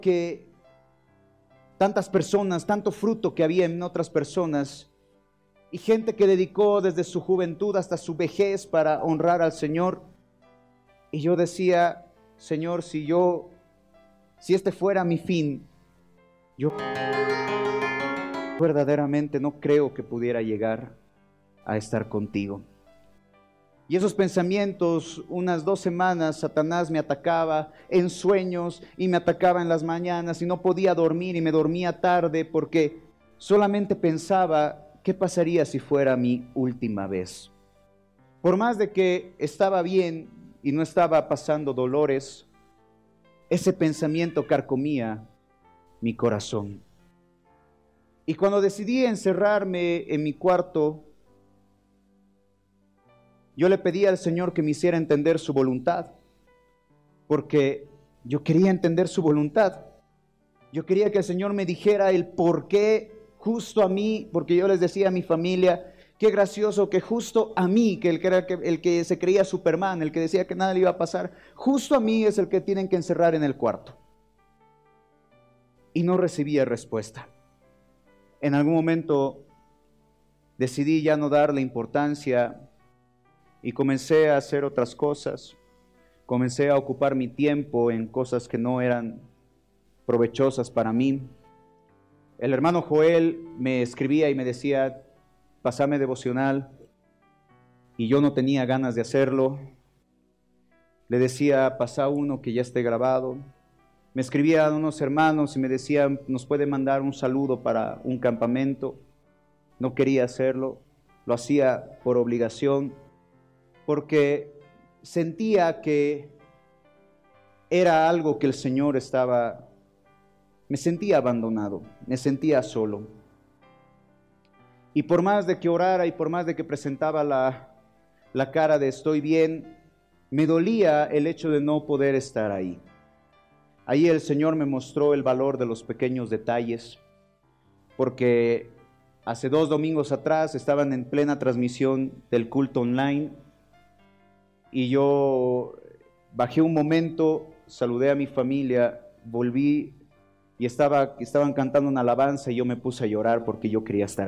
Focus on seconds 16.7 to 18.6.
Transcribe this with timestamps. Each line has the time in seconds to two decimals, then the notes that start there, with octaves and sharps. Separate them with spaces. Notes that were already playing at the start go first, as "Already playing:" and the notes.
Already playing: D#3 G3 G#4
16.78 C3
16.95 C3
17.13 F4
17.29 A#4
17.48 G#3
17.65 A#4
17.81 F4
18.00 C#4
18.16 F#3 G4
18.34 E4